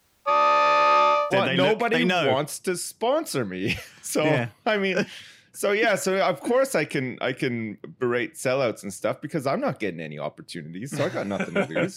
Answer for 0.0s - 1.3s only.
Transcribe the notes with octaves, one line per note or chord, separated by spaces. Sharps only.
D5 A5 D#6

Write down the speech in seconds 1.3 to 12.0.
then want, they look- nobody they know. wants to sponsor me. So Yeah. I mean, so yeah, so of course I can I can berate sellouts and stuff because I'm not getting any opportunities. So I got nothing to lose.